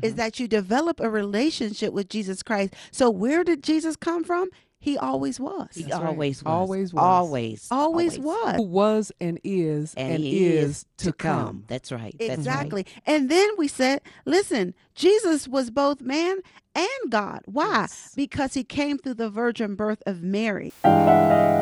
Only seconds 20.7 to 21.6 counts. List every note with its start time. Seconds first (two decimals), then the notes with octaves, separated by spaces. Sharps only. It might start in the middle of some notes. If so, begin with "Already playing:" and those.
20.84 G2 E3 G#3 F5 G5
21.07 E5 F#5
21.30 D#5 F5